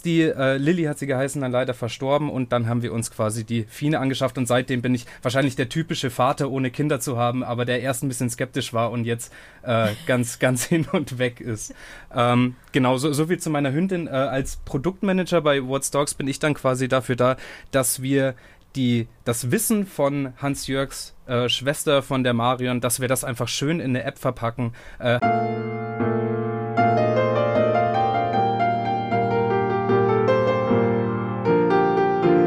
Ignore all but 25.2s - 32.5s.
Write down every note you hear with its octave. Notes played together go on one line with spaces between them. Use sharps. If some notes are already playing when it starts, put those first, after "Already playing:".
A#2 A3 F5
A#2 A3
A#2 A3 F5
D#5
C5
D5
A#2 A3 D#5
F5
G5
F5
A#2 G3 A#3 G5
F5
G5
A#2 G3 A#3 F5
A#4
G4
G4
A#2 G3 A#3 G4
A4
C5
C5
A#2 G3 A#3
D3 F3 A#3 A#4
G4
G4
D3 F3 A#3 F4